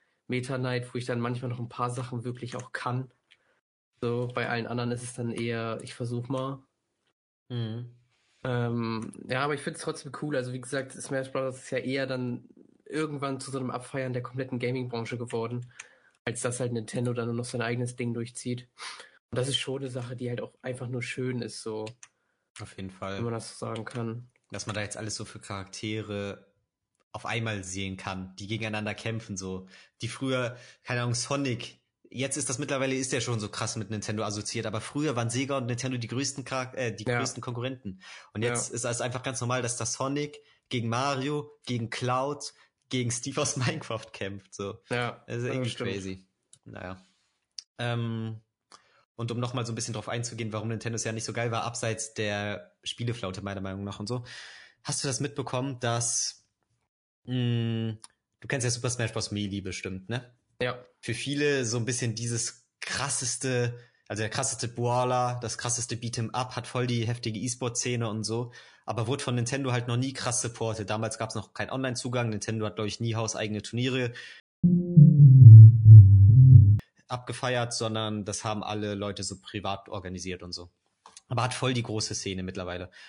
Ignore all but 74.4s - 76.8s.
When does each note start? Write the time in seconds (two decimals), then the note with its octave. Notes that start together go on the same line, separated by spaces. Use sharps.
74.64 F3
74.96 D3
75.19 C3
75.41 A2
75.85 A2
75.97 G2
76.29 C3
76.52 G2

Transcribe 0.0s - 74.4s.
Meta Knight, wo ich dann manchmal noch ein paar Sachen wirklich auch kann. So, bei allen anderen ist es dann eher, ich versuch mal. Mhm. Ähm, ja, aber ich finde es trotzdem cool. Also wie gesagt, Smash Bros. ist ja eher dann irgendwann zu so einem Abfeiern der kompletten Gaming-Branche geworden als dass halt Nintendo dann nur noch sein eigenes Ding durchzieht. Und das ist schon eine Sache, die halt auch einfach nur schön ist, so. Auf jeden Fall. Wenn man das so sagen kann. Dass man da jetzt alles so für Charaktere auf einmal sehen kann, die gegeneinander kämpfen, so. Die früher, keine Ahnung, Sonic, jetzt ist das mittlerweile, ist ja schon so krass mit Nintendo assoziiert, aber früher waren Sega und Nintendo die größten, Charak äh, die ja. größten Konkurrenten. Und jetzt ja. ist es einfach ganz normal, dass das Sonic gegen Mario, gegen Cloud, gegen Steve aus Minecraft kämpft. So. Ja. Also irgendwie stimmt. crazy. Naja. Ähm, und um nochmal so ein bisschen drauf einzugehen, warum Nintendo ja nicht so geil war, abseits der Spieleflaute meiner Meinung nach und so, hast du das mitbekommen, dass mh, hm, du kennst ja Super Smash Bros. Melee bestimmt, ne? Ja. Für viele so ein bisschen dieses krasseste, also der krasseste Brawler, das krasseste Beat'em Up, hat voll die heftige E-Sport-Szene und so, aber wurde von Nintendo halt noch nie krass supported. Damals gab es noch keinen Online-Zugang, Nintendo hat, glaube ich, nie hauseigene Turniere